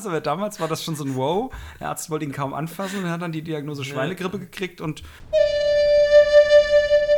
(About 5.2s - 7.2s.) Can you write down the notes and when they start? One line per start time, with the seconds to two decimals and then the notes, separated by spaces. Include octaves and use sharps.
5.33 D#5
5.38 D5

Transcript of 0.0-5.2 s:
ist, aber damals war das schon so ein Wow. Der Arzt wollte ihn kaum anfassen und hat dann die Diagnose Schweinegrippe gekriegt und,